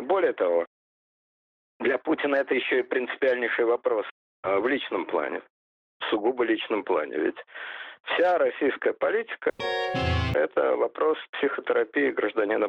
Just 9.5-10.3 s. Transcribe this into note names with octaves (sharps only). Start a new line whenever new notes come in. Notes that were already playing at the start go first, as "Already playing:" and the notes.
F#4 A#4 C5 C#5
E2 A2 C3 C4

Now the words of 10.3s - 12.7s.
это вопрос психотерапии гражданина